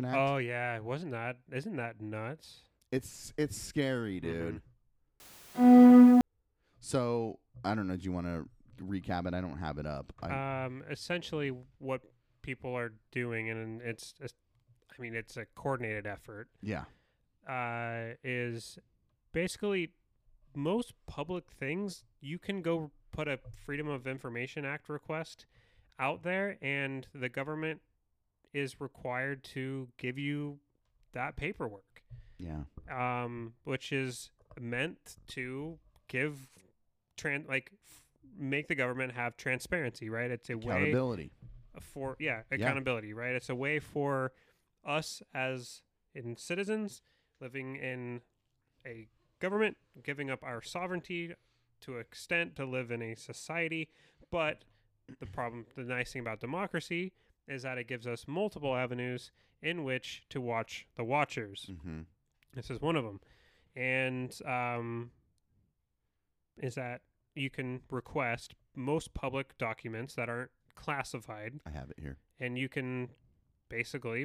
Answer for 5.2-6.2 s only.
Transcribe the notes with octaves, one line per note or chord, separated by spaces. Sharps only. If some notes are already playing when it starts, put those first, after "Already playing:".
B3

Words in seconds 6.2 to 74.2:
So I don't know. Do you want to recap it? I don't have it up. I, Um, essentially, what people are doing, and it's, it's I mean, it's a coordinated effort. yeah. uh, is basically most public things you can go put a Freedom of Information Act request out there, and the government is required to give you that paperwork, Yeah. um, which is meant to give tran like f- make the government have transparency, right? It's a way Accountability. for yeah accountability right it's a way for us as in citizens living in a government giving up our sovereignty to extent to live in a society but the problem the nice thing about democracy is that it gives us multiple avenues in which to watch the watchers Mm-hmm. this is one of them and um, is that you can request most public documents that aren't classified I have it here. and you can basically